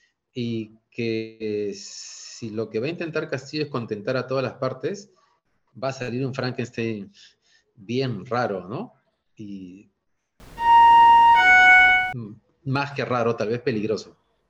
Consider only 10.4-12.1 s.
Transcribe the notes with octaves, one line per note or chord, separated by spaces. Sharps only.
A#5
F#5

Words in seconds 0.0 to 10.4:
y que si lo que va a intentar Castillo es contentar a todas las partes, va a salir un Frankenstein bien raro, ¿no? Y